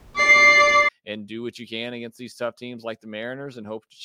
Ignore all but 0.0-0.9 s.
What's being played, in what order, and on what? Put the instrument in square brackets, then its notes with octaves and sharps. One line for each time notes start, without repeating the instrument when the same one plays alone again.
[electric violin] D5 C7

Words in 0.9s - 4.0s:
and do what you can against these tough teams like the Mariners, and hope that